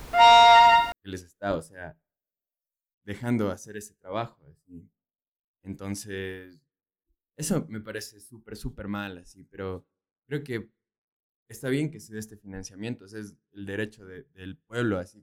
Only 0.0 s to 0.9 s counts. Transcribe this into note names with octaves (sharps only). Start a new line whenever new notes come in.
F5 A#5